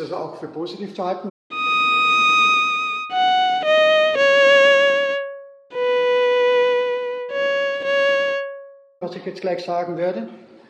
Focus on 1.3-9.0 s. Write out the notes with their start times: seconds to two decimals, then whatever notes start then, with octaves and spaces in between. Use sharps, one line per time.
1.55 D#6
3.12 F#5
3.65 D#5
4.17 C#5
5.75 B4
7.32 C#5
7.85 C#5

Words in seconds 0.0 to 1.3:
also auch für positiv zu halten,